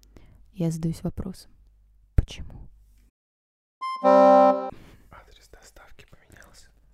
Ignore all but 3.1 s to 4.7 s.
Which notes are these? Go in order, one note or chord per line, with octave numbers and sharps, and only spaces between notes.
C6
G3 C4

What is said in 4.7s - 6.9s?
Адрес доставки поменялся.